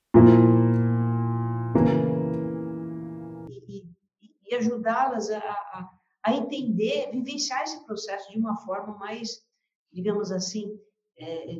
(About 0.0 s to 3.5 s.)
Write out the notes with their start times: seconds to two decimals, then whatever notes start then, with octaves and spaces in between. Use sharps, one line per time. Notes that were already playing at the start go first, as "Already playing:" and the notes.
0.14 A#2 F3 A#3 E4
1.74 C#3 E3 A#3 E4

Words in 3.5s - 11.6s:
e, e ajudá-las a, a, a, entender, vivenciar esse processo de uma forma mais, digamos assim, é,